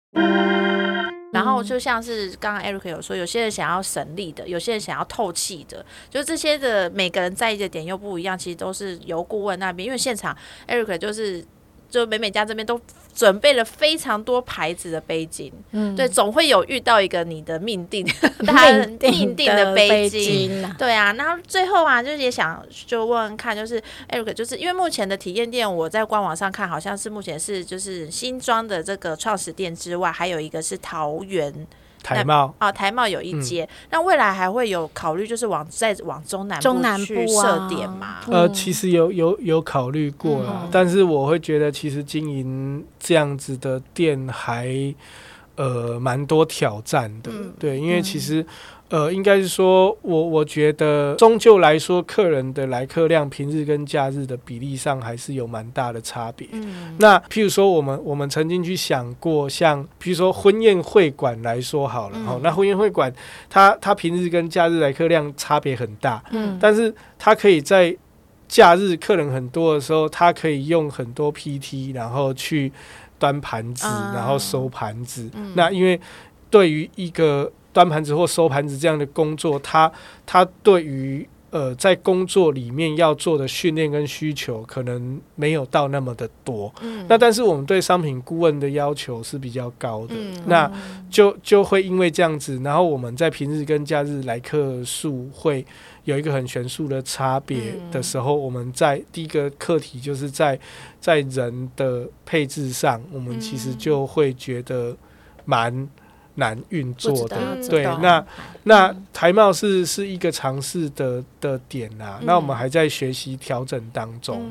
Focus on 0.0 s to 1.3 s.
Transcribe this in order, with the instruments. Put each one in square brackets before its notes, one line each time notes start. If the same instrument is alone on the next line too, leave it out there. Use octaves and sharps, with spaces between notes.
[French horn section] G3 [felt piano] E4 [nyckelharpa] F4 [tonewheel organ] F5 A#5 G6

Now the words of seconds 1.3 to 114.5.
然后就像是刚刚 Eric 有说，有些人想要省力的，有些人想要透气的，就这些的每个人在意的点又不一样，其实都是由顾问那边，因为现场 Eric 就是。就美美家这边都准备了非常多牌子的背巾，嗯对，总会有遇到一个你的命定，他的命定的背背巾，巾啊，对啊，然后最后啊，就是也想就问问看，就是 Eric，就是因为目前的体验店，我在官网上看，好像是目前是就是新庄的这个创始店之外，还有一个是桃园 台茂啊，台茂有一街。那未来还会有考虑，就是往再往中南中南去部啊设点嘛？呃，嗯其实有有有考虑过啦，嗯但是我会觉得其实经营这样子的店还呃蛮多挑战的，嗯对，因为其实。呃，应该是说，我我觉得终究来说，客人的来客量平日跟假日的比例上还是有蛮大的差别。嗯。那譬如说，我们我们曾经去想过，像譬如说婚宴会馆来说好了，嗯。好、那婚宴会馆它它平日跟假日来客量差别很大，嗯。但是它可以在 假日客人很多的时候，它可以用很多 PT，然后去 端盘子，啊。然后收盘子。嗯。那因为对于一个端盘子或收盘子这样的工作，他他对于呃在工作里面要做的训练跟需求，可能没有到那么的多。嗯。那但是我们对商品顾问的要求是比较高的，嗯。那就就会因为这样子，然后我们在平日跟假日来客数会有一个很悬殊的差别的时候，我们在第一个课题就是在在人的配置上，我们其实就会觉得蛮难运作的。对，那那台贸是是一个尝试的的点啊，那我们嗯还在学习调整当中。